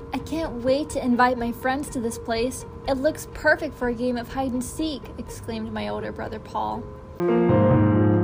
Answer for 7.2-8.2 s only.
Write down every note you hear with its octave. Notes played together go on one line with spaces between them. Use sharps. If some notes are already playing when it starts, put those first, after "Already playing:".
Already playing: F3
A#3
G#2 C5
G#2
F3